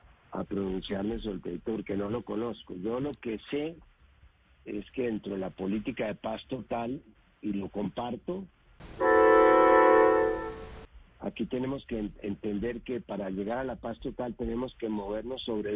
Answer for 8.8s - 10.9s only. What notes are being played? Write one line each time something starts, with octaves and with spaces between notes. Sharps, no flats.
B3 C4 E4 F#4 A4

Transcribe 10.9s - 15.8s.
Aquí tenemos que entender que para llegar a la paz total tenemos que movernos sobre